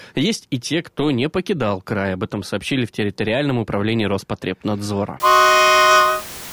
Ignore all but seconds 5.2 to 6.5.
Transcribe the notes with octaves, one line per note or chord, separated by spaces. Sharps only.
F#4 D#5 C6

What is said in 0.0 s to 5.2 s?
Есть и те, кто не покидал край. Об этом сообщили в территориальном управлении Роспотребнадзора.